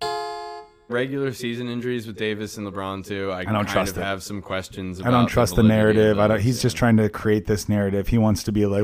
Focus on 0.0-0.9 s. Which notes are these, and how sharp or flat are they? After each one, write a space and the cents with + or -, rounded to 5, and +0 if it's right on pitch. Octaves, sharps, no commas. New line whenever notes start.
F4 +0 G#4 +35